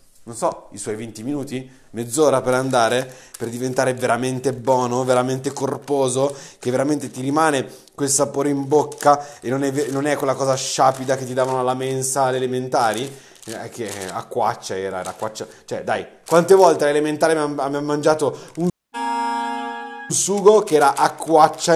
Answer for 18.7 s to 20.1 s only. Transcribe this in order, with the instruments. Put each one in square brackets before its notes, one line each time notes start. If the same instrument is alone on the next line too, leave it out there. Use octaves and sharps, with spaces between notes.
[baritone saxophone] A#3 [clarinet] C4 [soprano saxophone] G#5